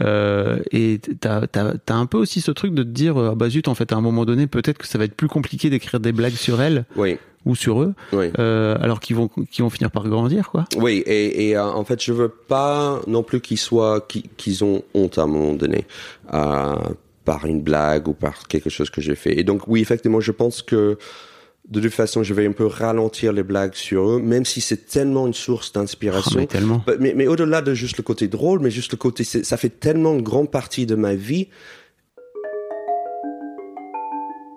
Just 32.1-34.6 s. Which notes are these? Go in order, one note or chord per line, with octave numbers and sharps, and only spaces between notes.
B4
G#4
D#5
G#4
D#4 E5
G#4 F5
B4
D4
D4
G4
D4 F#5
B4 A5
D4 A5
D#4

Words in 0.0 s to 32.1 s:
Euh, et t'as as, un peu aussi ce truc de te dire, ah bah zut, en fait, à un moment donné, peut-être que ça va être plus compliqué d'écrire des blagues sur elles, Oui. ou sur eux, Oui. euh, alors qu'ils vont qu'ils vont finir par grandir, quoi. Oui, et, et euh, en fait, je veux pas non plus qu'ils soient, qu'ils ont honte à un moment donné euh, par une blague ou par quelque chose que j'ai fait. Et donc, oui, effectivement, je pense que de toute façon, je vais un peu ralentir les blagues sur eux, même si c'est tellement une source Ah, d'inspiration. mais tellement. Bah, Mais, mais au-delà de juste le côté drôle, mais juste le côté, ça fait tellement une grande partie de ma vie